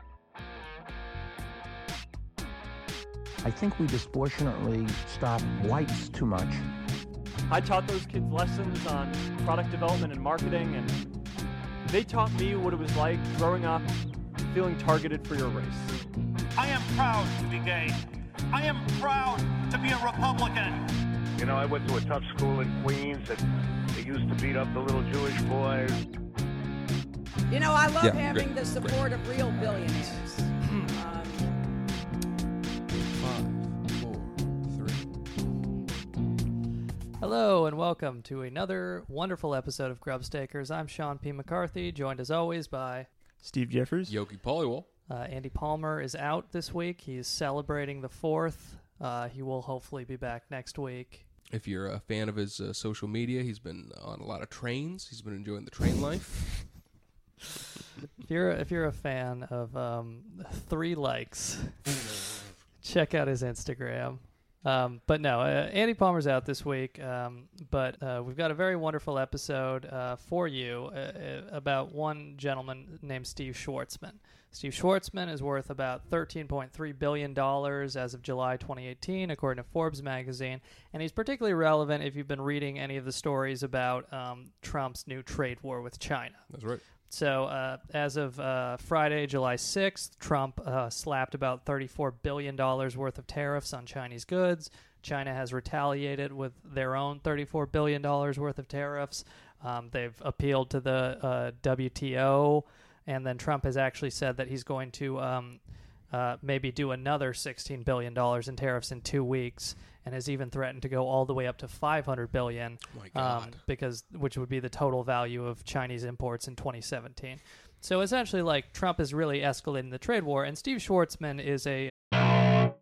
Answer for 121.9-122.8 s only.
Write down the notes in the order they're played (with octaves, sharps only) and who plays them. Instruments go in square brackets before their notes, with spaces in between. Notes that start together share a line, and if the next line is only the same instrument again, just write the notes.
[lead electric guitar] B1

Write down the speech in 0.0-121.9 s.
I think we disproportionately stop whites too much. I taught those kids lessons on product development and marketing, and they taught me what it was like growing up feeling targeted for your race. I am proud to be gay. I am proud to be a Republican. You know, I went to a tough school in Queens that they used to beat up the little Jewish boys. You know, I love Yeah, having great, the support of real billionaires. Um, Five, four, three. Hello and welcome to another wonderful episode of Grubstakers. I'm Sean P. McCarthy, joined as always by Steve Jeffers. Yogi Polywall. uh, Andy Palmer is out this week. He's celebrating the fourth. Uh, he will hopefully be back next week. If you're a fan of his uh, social media, he's been on a lot of trains. He's been enjoying the train life. If you're if you're a fan of um, three likes, check out his Instagram. Um, but no, uh, Andy Palmer's out this week. Um, but uh, we've got a very wonderful episode uh, for you uh, uh, about one gentleman named Steve Schwarzman. Steve Schwarzman is worth about $13.3 billion as of July 2018, according to Forbes magazine. And he's particularly relevant if you've been reading any of the stories about um, Trump's new trade war with China. That's right. So, uh, as of uh, Friday, July 6th, Trump uh, slapped about $34 billion worth of tariffs on Chinese goods. China has retaliated with their own $34 billion worth of tariffs. Um, they've appealed to the uh, WTO, and then Trump has actually said that he's going to um, uh, maybe do another $16 billion in tariffs in two weeks, and has even threatened to go all the way up to $500 billion, um, because which would be the total value of Chinese imports in 2017. So essentially, like Trump is really escalating the trade war, and Steve Schwarzman is a